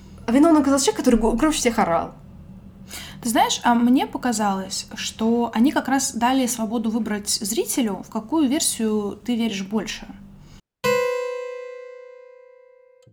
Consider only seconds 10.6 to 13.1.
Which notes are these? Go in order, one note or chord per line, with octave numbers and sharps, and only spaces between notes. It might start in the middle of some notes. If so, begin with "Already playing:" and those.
B4 C5